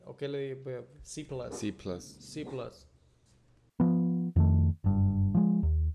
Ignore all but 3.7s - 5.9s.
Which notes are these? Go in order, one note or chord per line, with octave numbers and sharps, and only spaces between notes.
F3 B3
F2 D#3 A3
F#1 G2
F3 G#3
D#2